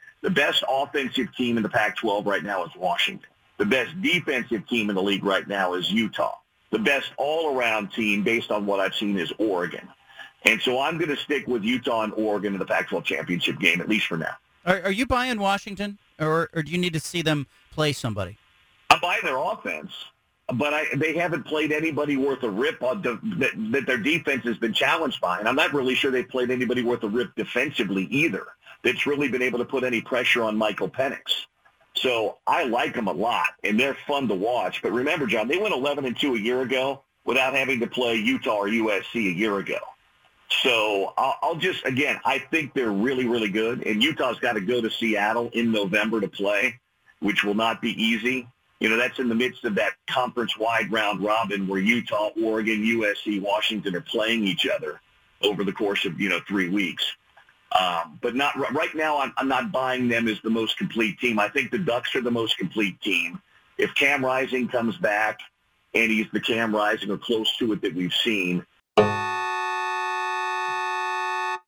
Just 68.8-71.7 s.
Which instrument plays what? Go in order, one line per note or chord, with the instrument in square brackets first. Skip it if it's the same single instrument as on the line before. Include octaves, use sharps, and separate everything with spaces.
[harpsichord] G#2 [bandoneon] F#4 A5 D#6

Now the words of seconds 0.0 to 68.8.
The best offensive team in the Pac-12 right now is Washington. The best defensive team in the league right now is Utah. The best all-around team, based on what I've seen, is Oregon. And so I'm going to stick with Utah and Oregon in the Pac-12 championship game, at least for now. Are, are you buying Washington, or or do you need to see them play somebody? I'm buying their offense, but I, they haven't played anybody worth a rip on de, that, that their defense has been challenged by. And I'm not really sure they've played anybody worth a rip defensively either that's really been able to put any pressure on Michael Penix. So I like them a lot, and they're fun to watch. But remember, John, they went 11 and 2 a year ago without having to play Utah or USC a year ago. So I'll, just, again, I think they're really, really good. And Utah's got to go to Seattle in November to play, which will not be easy. You know, that's in the midst of that conference-wide round robin where Utah, Oregon, USC, Washington are playing each other over the course of, you know, three weeks. Um, but not right now. I'm, I'm not buying them as the most complete team. I think the Ducks are the most complete team. If Cam Rising comes back and he's the Cam Rising or close to it that we've seen,